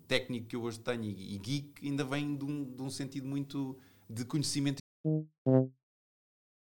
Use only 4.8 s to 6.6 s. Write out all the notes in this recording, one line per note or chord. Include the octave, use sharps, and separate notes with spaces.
D#3
C3